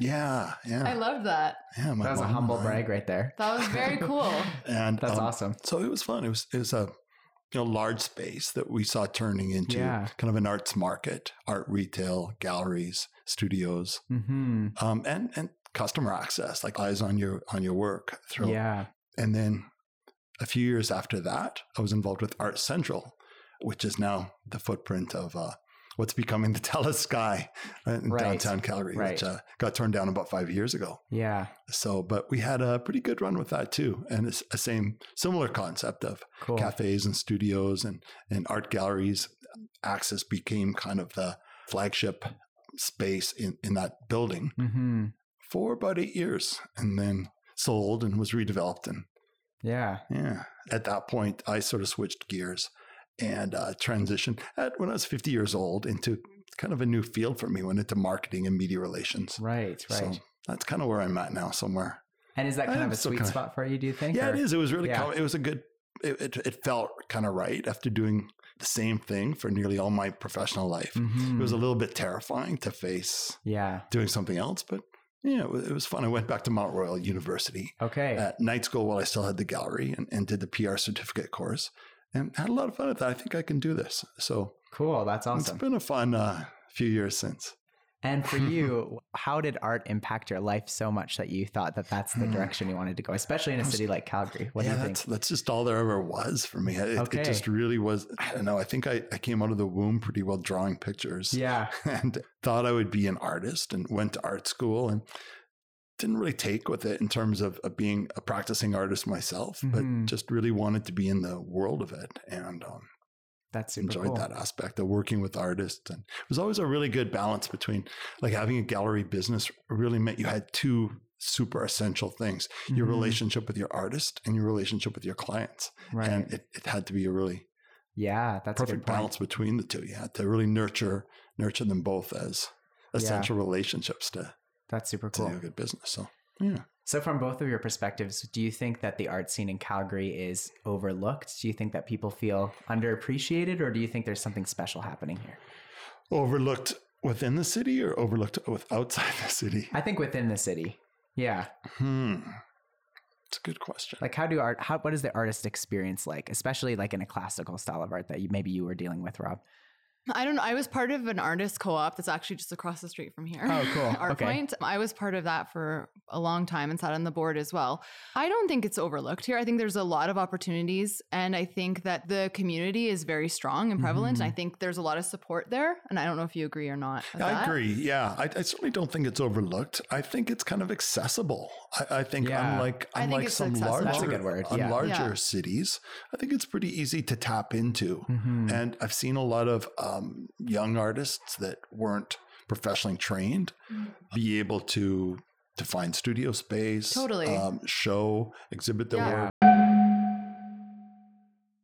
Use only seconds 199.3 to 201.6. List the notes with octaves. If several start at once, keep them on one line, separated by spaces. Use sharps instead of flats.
G#3 F#5